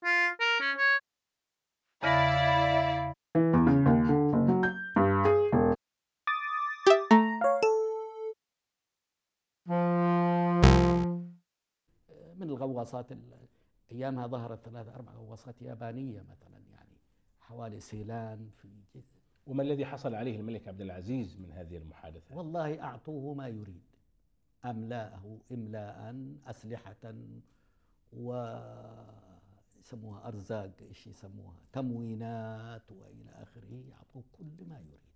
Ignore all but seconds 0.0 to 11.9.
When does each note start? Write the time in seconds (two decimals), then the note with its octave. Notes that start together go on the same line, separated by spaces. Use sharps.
0.04 F4
0.40 A#4
0.60 C#4
0.77 C#5
2.03 E2 C#3 E4 D5 F5 A#6
3.35 E3
3.53 E2
3.67 C#3
3.86 D#2
4.09 D3
4.33 F#1
4.48 F#3
4.63 G6
4.96 G2
5.25 G#4
5.52 E1
6.27 D6 D#6 A6
6.87 G4 E5
7.11 A3 A#5
7.41 C#5 F5
7.63 A4 E7
9.69 F3
10.63 C2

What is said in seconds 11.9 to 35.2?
آه، من الغواصات ال- أيامها ظهرت ثلاثة أربع غواصات يابانية مثلا يعني حوالي سيلان في وما الذي حصل عليه الملك عبد العزيز من هذه المحادثة؟ والله أعطوه ما يريد أملاءه إملاء أسلحة و يسموها أرزاق إيش يسموها تموينات وإلى آخره يعطوه كل ما يريد